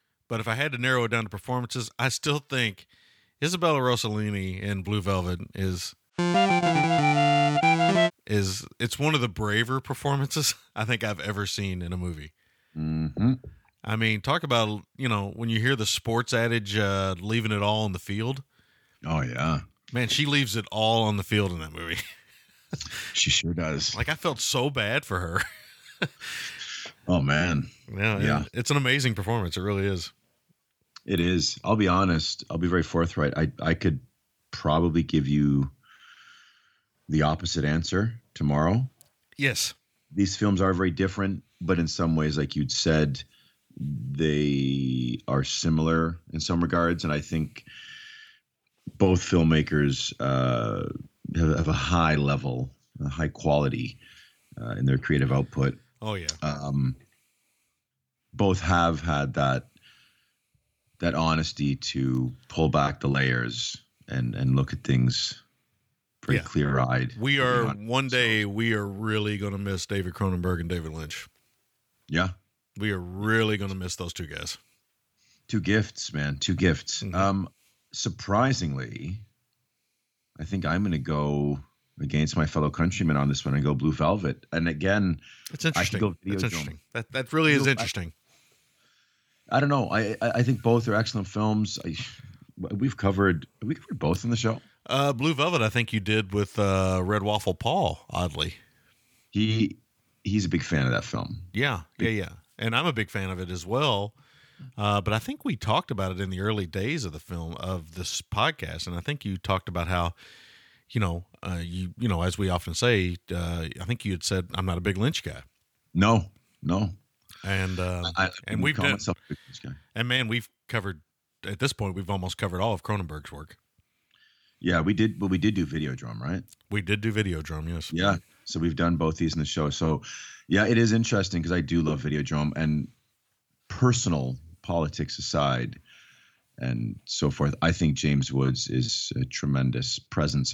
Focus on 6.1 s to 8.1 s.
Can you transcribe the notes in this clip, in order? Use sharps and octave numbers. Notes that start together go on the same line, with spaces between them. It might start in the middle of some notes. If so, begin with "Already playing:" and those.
F3
G3 F5
F3 G5
E3 F3 F5
D3 G5
E3
F5
D3 G5
F5
F5
E3 G5
F5
G3
F3 E5